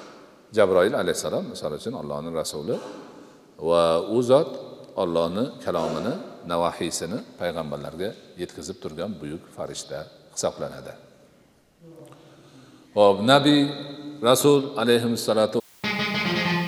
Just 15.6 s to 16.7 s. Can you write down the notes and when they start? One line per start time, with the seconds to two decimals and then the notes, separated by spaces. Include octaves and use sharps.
15.84 G#3
15.99 G#3
16.15 G#3
16.25 F3
16.36 G#3
16.45 F3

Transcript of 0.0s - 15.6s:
Jabroil alayhissalom misol uchun allohni rasuli va u zot ollohni kalomini navahiysini payg'ambarlarga yetkazib turgan buyuk farishta hisoblanadi. Ho'p nabiy rasul alayhissalotu